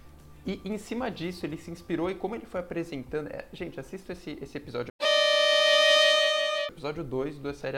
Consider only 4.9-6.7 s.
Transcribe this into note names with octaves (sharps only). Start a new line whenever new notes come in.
D5 D#5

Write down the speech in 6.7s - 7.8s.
episódio 2 da série